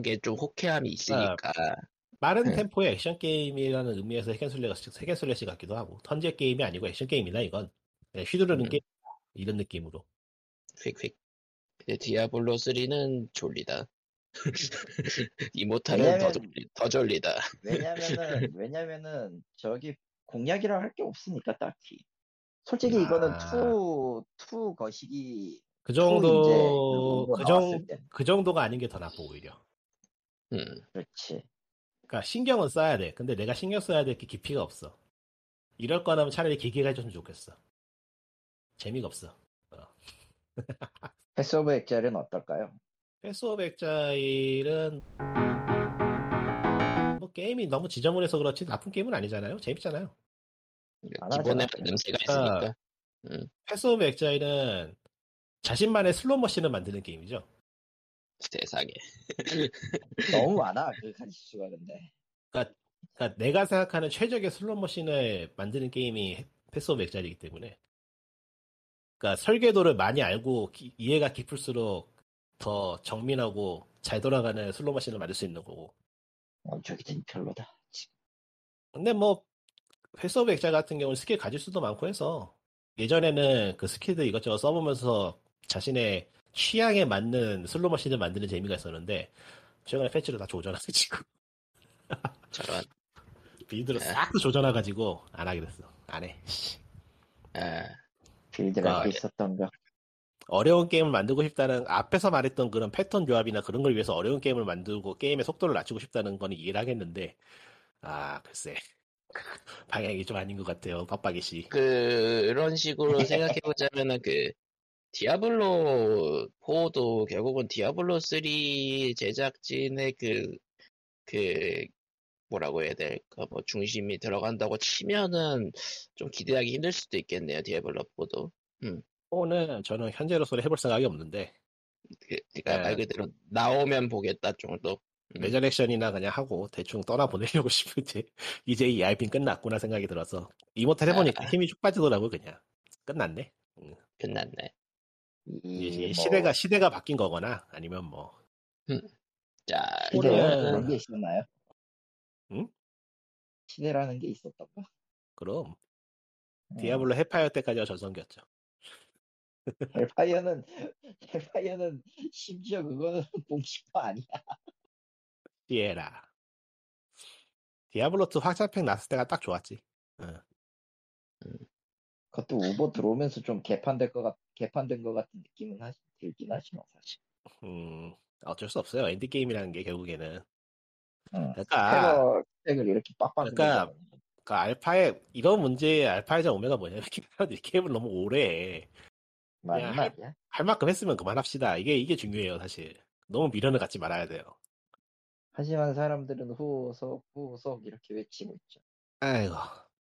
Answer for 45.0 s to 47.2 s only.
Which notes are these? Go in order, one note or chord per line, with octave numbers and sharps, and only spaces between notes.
F#1
E2 B2 G#3
F#1
E2 B2 G#3
F#1
E2 B2 G#3
F#1
E2 B2 G#3
A#1
G#2 E3 B3
A#1
E3 B3